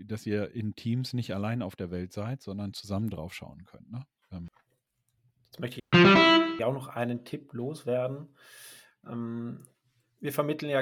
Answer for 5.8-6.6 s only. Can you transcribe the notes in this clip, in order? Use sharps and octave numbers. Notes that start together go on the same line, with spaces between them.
F3
G3
E4